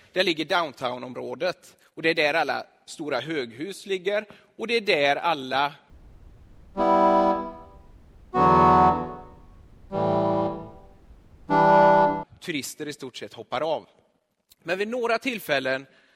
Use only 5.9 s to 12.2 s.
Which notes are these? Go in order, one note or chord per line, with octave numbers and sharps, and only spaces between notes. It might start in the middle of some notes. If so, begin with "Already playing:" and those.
G3 B3 E4
E2 D3 F#3 B3 F#4
A2 E3 G3
E3 G3 D4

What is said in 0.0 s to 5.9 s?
där ligger downtownområdet. Och det är där alla stora höghus ligger och det är där alla